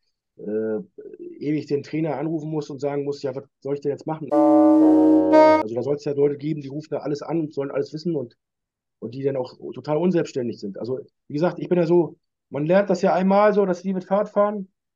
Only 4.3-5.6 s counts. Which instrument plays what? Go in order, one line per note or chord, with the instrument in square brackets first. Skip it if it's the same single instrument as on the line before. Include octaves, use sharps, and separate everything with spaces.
[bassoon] D3 [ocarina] D#4
[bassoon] F#2
[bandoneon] D#4